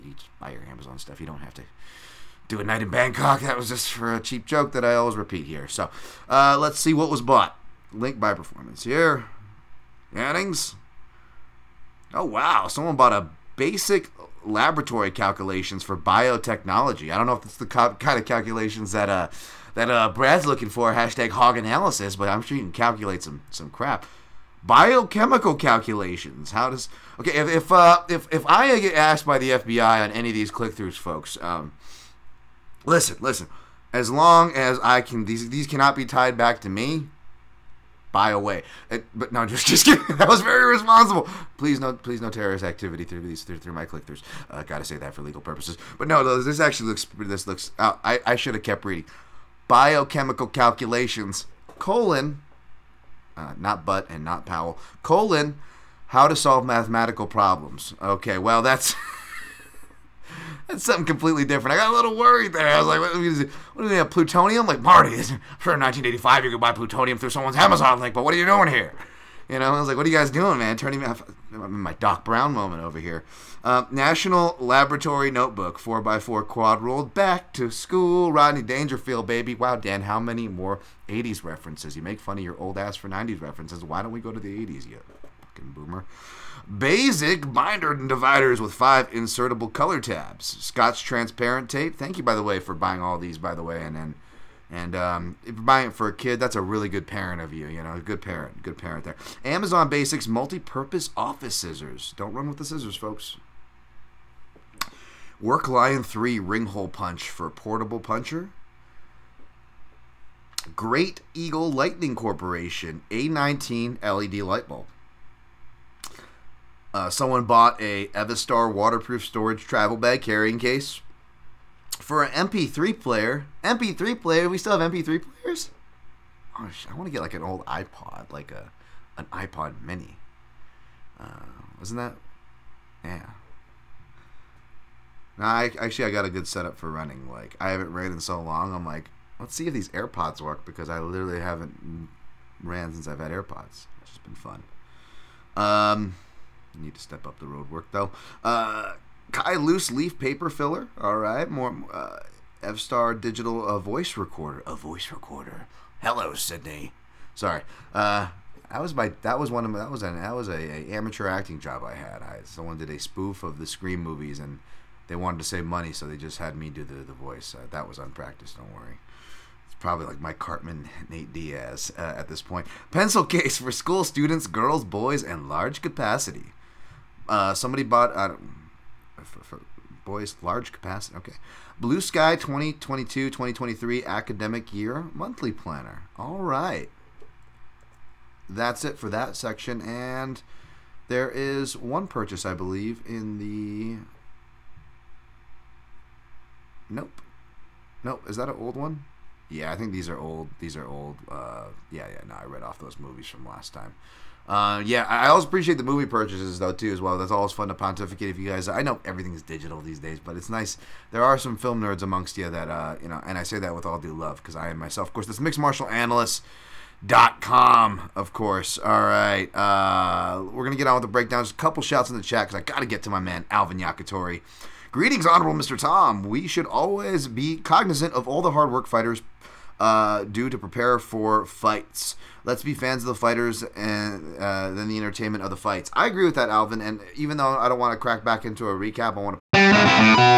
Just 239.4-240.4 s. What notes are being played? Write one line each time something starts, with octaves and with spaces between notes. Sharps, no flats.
G3
G#3 E4
C4 E4
A2
F#4 B5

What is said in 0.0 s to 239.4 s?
You just buy your Amazon stuff. You don't have to do a night in Bangkok. That was just for a cheap joke that I always repeat here. So uh, let's see what was bought. Link by performance here. Yannings. Oh wow, someone bought a basic laboratory calculations for biotechnology. I don't know if it's the kind of calculations that uh that uh Brad's looking for. Hashtag hog analysis, but I'm sure you can calculate some some crap. Biochemical calculations. How does okay if if uh, if if I get asked by the FBI on any of these click throughs, folks, um, listen, listen. As long as I can, these these cannot be tied back to me buy away. It, but no, just just kidding. That was very responsible. Please no, please no terrorist activity through these through, through my click throughs. Uh, Got to say that for legal purposes. But no, this actually looks this looks. Uh, I I should have kept reading. Biochemical calculations colon, uh, not but and not Powell colon, how to solve mathematical problems. Okay, well that's. That's something completely different. I got a little worried there. I was like, what, is what is it, plutonium? Like, Marty, I'm sure in 1985 you could buy plutonium through someone's Amazon link, but what are you doing here? You know, I was like, what are you guys doing, man? Turning me off. I'm in my Doc Brown moment over here. Uh, National Laboratory Notebook, 4x4 quad rolled back to school. Rodney Dangerfield, baby. Wow, Dan, how many more 80s references? You make fun of your old ass for 90s references. Why don't we go to the 80s, you fucking boomer? Basic binder and dividers with five insertable color tabs. Scotch transparent tape. Thank you, by the way, for buying all these, by the way. And then, and um, if you're buying it for a kid, that's a really good parent of you. You know, good parent, good parent there. Amazon Basics multi-purpose office scissors. Don't run with the scissors, folks. Work Lion 3 ring hole punch for portable puncher. Great Eagle Lightning Corporation A19 LED light bulb. Uh, someone bought a Evistar waterproof storage travel bag carrying case for an MP3 player. MP3 player? We still have MP3 players? Oh, I want to get like an old iPod, like a an iPod Mini. Uh, wasn't that? Yeah. No, I, actually I got a good setup for running. Like I haven't ran in so long. I'm like, let's see if these AirPods work because I literally haven't ran since I've had AirPods. It's just been fun. Um. Need to step up the road work though. Uh, Kai loose leaf paper filler. All right, more uh, Evstar digital uh, voice recorder. A voice recorder. Hello, Sydney. Sorry. Uh, that was my. That was one of my, that was an that was a, a amateur acting job I had. I someone did a spoof of the Scream movies and they wanted to save money, so they just had me do the the voice. Uh, that was unpracticed. Don't worry It's probably like Mike Cartman, Nate Diaz uh, at this point. Pencil case for school students, girls, boys, and large capacity. Uh, somebody bought uh, for, for boys large capacity. Okay, Blue Sky 2022 2023 academic year monthly planner. All right, that's it for that section. And there is one purchase, I believe, in the. Nope. Nope. Is that an old one? Yeah, I think these are old. These are old. Uh, yeah, yeah. No, I read off those movies from last time. Uh, yeah, I always appreciate the movie purchases though too as well. That's always fun to pontificate. If you guys, I know everything's digital these days, but it's nice. There are some film nerds amongst you that uh, you know, and I say that with all due love because I am myself. Of course, this mixed martial analyst. Dot com, of course. All right, uh, we're gonna get on with the breakdown. Just a couple shouts in the chat because I got to get to my man Alvin Yakitori. Greetings, honorable Mr. Tom. We should always be cognizant of all the hard work fighters uh, do to prepare for fights. Let's be fans of the fighters and uh, then the entertainment of the fights. I agree with that, Alvin. And even though I don't want to crack back into a recap, I want to